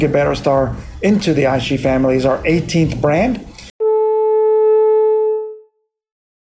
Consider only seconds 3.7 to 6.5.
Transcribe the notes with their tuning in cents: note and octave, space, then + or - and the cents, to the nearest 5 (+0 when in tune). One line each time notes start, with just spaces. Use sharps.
A4 -25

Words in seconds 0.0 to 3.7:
Iberostar into the IHG family as our 18th brand,